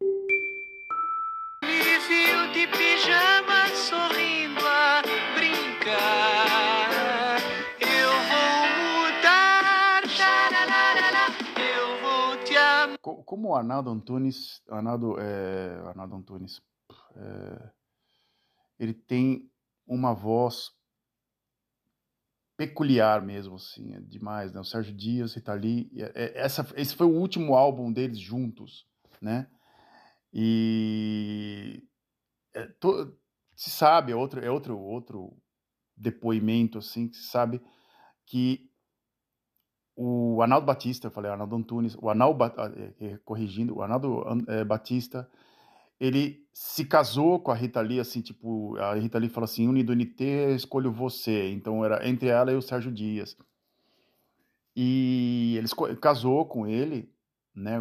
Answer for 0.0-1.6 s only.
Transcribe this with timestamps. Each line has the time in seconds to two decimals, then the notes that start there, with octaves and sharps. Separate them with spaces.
0.01 G4
0.29 D7
0.90 E6